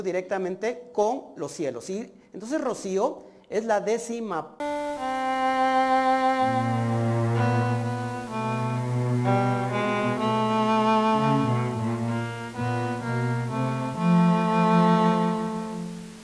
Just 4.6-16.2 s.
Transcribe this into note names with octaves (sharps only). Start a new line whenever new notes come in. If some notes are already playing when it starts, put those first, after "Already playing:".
Already playing: D4
C4
A#2
B3
B3
B2 A3
G3
G#3
A3
C#3
B2
A#2
A#3
A#2 B3
B2 A#3
C3 A3
F3 A3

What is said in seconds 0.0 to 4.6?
directamente con los cielos. ¿sí? Entonces rocío es la décima